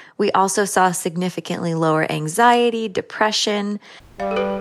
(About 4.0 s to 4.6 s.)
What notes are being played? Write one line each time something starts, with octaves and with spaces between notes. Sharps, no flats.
G3 D5 F5
A4
G4 B4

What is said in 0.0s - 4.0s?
We also saw significantly lower anxiety, depression,